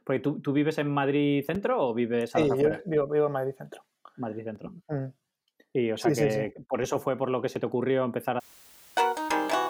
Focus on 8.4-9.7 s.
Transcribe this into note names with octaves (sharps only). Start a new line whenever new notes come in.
B3 F#4 A#4 F#5
D#4
D#3 G3 G#3 C4
C3 E3 F#4